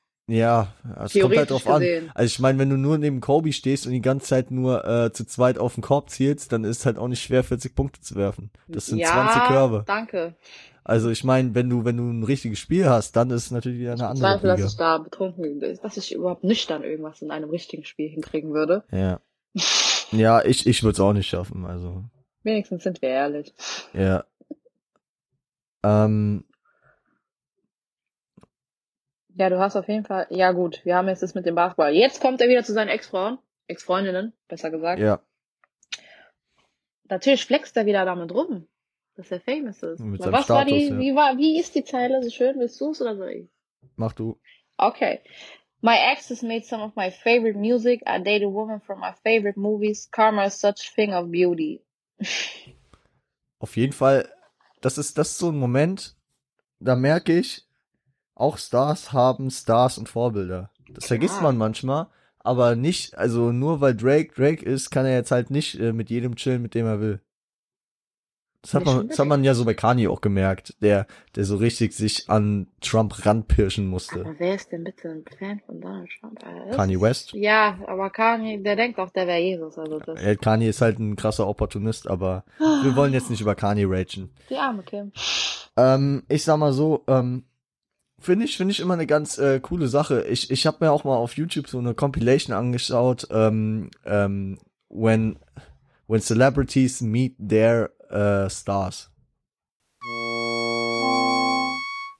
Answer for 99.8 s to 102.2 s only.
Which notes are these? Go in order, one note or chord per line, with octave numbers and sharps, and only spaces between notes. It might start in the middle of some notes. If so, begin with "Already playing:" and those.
A#2 C#6
C4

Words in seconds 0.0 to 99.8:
Ja, es kommt halt drauf an. gesehen. Also ich meine, wenn du nur neben Kobe stehst und die ganze Zeit nur äh, zu zweit auf den Korb zielst, dann ist halt auch nicht schwer, 40 Punkte zu werfen. Das sind ja, 20 Körbe. danke. Also ich meine, wenn du, wenn du ein richtiges Spiel hast, dann ist es natürlich wieder eine Ich andere zweifle, dass Liga. ich da betrunken bin, dass ich überhaupt nüchtern irgendwas in einem richtigen Spiel hinkriegen würde. Ja. Ja, ich, ich würde es auch nicht schaffen, also. Wenigstens sind wir ehrlich. Ja. Ähm, Ja, du hast auf jeden Fall, ja gut, wir haben jetzt das mit dem Basketball. Jetzt kommt er wieder zu seinen Ex-Frauen, Ex-Freundinnen, besser gesagt. ja. Natürlich flext er wieder damit rum, dass er famous ist. Mit seinem Was war die, Status, ja. wie war, wie ist die Zeile so schön? Willst du's oder soll ich? Mach du. Okay. My ex has made some of my favorite music. I dated women from my favorite movies. Karma is such thing of beauty. Auf jeden Fall, das ist, das ist so ein Moment, da merke ich, auch Stars haben Stars und Vorbilder. Das Klar. vergisst man manchmal, aber nicht, also nur weil Drake Drake ist, kann er jetzt halt nicht äh, mit jedem chillen, mit dem er will. Das hat man, das hat man ja so bei Kanye auch gemerkt, der, der so richtig sich an Trump ranpirschen musste. Aber wer ist denn bitte ein Fan von Donald Trump? Äh, das Kanye West. Ja, aber Kanye, der denkt auch, der wäre Jesus. Also das. Äh, Kanye ist halt ein krasser Opportunist, aber wir wollen jetzt nicht über Kanye ragen. Die arme Kim. Ähm, ich sag mal so, ähm, finde ich, finde ich immer eine ganz äh, coole Sache. Ich, ich habe mir auch mal auf YouTube so eine Compilation angeschaut, ähm, ähm, when when celebrities meet their äh, stars.